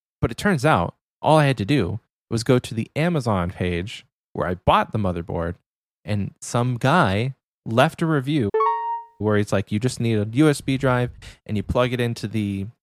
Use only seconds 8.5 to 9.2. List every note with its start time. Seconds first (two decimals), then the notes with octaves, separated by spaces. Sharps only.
8.54 A4
8.60 C#6
8.66 A#5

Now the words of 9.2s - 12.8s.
where he's like, "You just need a USB drive, and you plug it into the